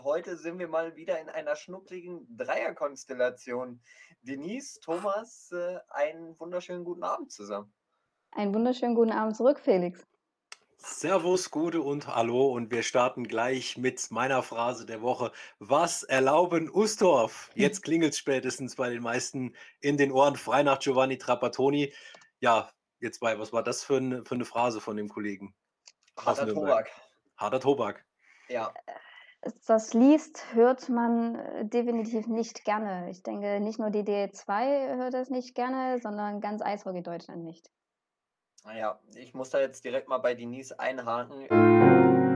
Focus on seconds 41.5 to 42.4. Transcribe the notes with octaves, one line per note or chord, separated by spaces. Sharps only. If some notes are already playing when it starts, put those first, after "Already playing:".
Already playing: A2 A3 D#4 F4 A4
C#3 F#3 C4 F#4 A#4